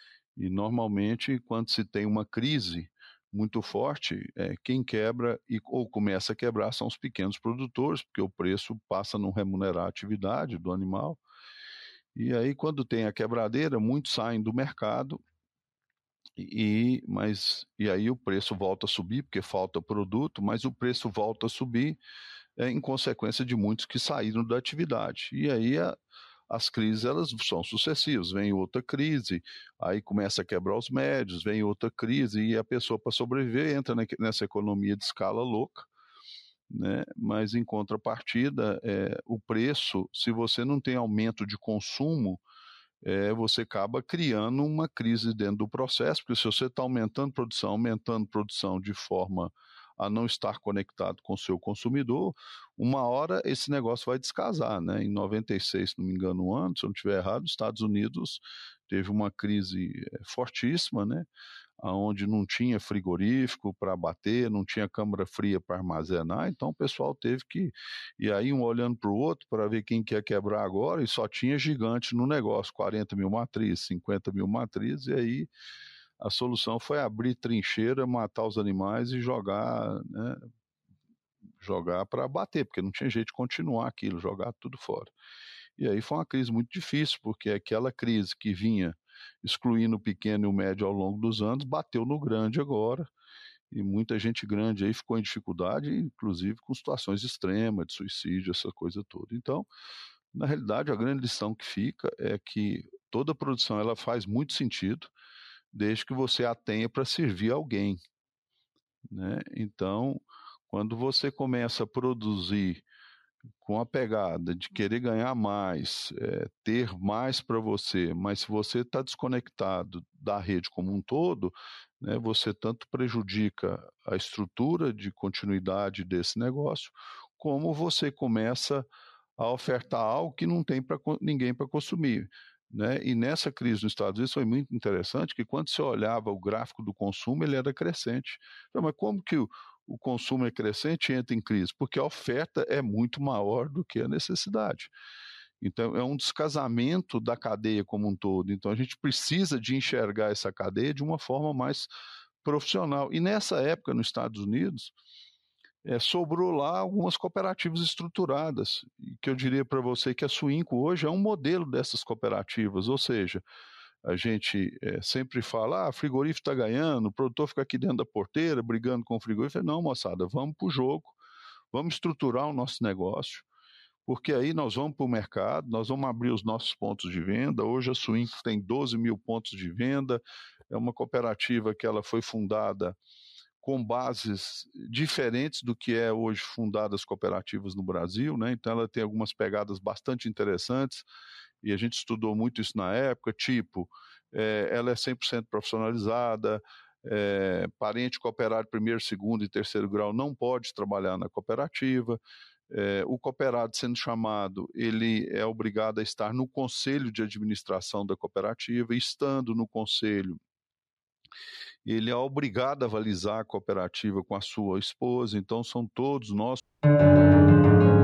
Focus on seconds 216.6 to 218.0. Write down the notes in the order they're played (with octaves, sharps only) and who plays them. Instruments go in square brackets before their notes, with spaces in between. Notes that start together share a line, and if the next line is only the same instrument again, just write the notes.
[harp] D3
F#2
F#2
G#2
F3
G#2
C#4